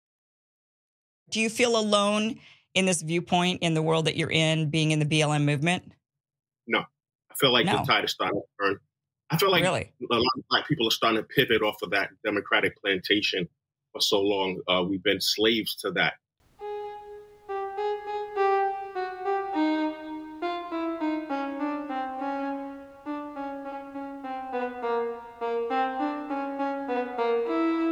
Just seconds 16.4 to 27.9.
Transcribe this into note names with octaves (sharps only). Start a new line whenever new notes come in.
G#4
G4
G#4
G#4
G4
F#4
G4
D#4
F4
E4
D#4
C#4
D4
C4
C#4
D4
C#4
C#4
C#4
C4
B3
A#3
A#3
C4
D4
C#4
C#4
B3
A#3
E4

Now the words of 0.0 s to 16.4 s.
Do you feel alone in this viewpoint in the world that you're in, being in the BLM movement? No. I feel like no. the tide is starting to turn. I feel like really? a lot of black people are starting to pivot off of that Democratic plantation for so long. Uh, we've been slaves to that